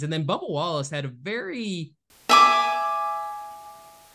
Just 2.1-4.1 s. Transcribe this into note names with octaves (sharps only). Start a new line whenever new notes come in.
E5 G#5 D6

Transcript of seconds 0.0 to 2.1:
And then Bubba Wallace had a very